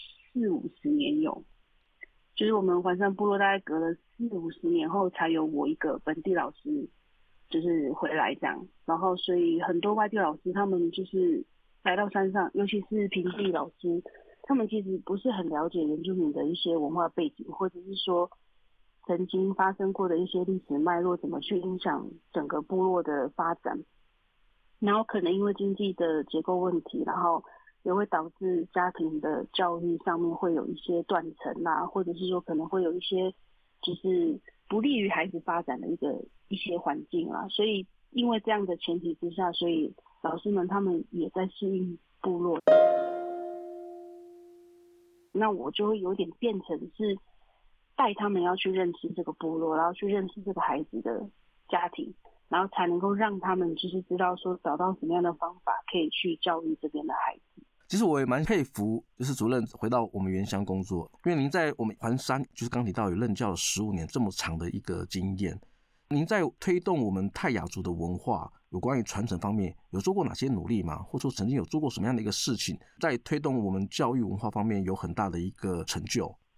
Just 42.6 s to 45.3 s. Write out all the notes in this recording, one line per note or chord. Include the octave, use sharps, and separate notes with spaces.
F4 D#5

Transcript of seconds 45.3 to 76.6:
那我就会有点变成是带他们要去认识这个部落，然后去认识这个孩子的家庭。然后才能够让他们就是知道说找到什么样的方法可以去教育这边的孩子。其实我也蛮佩服，就是主任回到我们原乡工作，因为您在我们环山就是刚提到有任教了十五年这么长的一个经验。您在推动我们泰雅族的文化有关于传承方面，有做过哪些努力吗？或者说曾经有做过什么样的一个事情，在推动我们教育文化方面有很大的一个成就？